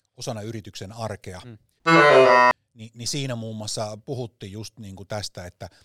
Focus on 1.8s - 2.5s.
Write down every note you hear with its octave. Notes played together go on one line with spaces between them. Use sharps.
E3
D3
C3
B2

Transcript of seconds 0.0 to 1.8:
osana yrityksen arkea, mm